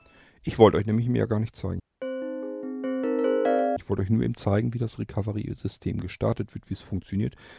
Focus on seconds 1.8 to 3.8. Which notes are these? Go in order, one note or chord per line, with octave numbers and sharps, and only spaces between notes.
C4 C5
D#4
G#4
C4
C4 C5
D#4 A#4
A#4
G#4 C5
C4 D5 F5
F5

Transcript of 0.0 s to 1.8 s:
Ich wollte euch nämlich mehr gar nicht zeigen.